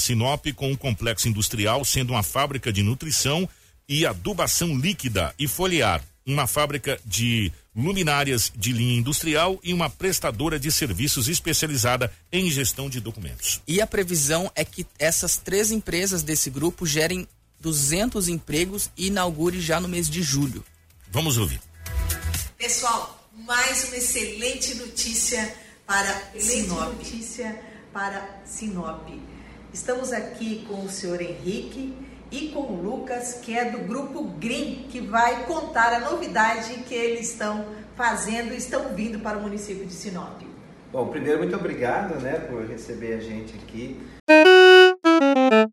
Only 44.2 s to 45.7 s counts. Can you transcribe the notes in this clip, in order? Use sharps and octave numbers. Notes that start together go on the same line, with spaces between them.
D#4
F#4
E4
C#4
C4
A3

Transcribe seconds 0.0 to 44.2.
Sinop com um complexo industrial, sendo uma fábrica de nutrição e adubação líquida e foliar, uma fábrica de luminárias de linha industrial e uma prestadora de serviços especializada em gestão de documentos. E a previsão é que essas três empresas desse grupo gerem 200 empregos e inaugure já no mês de julho. Vamos ouvir. Pessoal, mais uma excelente notícia para Sinop. notícia para Sinop. Estamos aqui com o senhor Henrique e com o Lucas, que é do grupo Green, que vai contar a novidade que eles estão fazendo e estão vindo para o município de Sinop. Bom, primeiro muito obrigado, né, por receber a gente aqui.